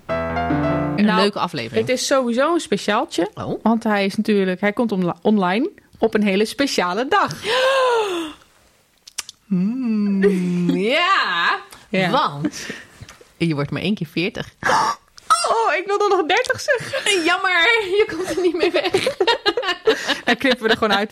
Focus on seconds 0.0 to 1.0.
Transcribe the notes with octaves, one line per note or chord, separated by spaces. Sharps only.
E2 E5
E2
F5
D3
E5
F3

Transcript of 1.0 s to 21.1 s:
een Nou, leuke aflevering? Het is sowieso een speciaaltje. Oh. Want hij is natuurlijk, hij komt online op een hele speciale dag. Ja, Ja. want je wordt maar één keer 40. Oh, ik wilde nog 30 zeggen. Jammer, je komt er niet meer weg. Dan knippen we er gewoon uit.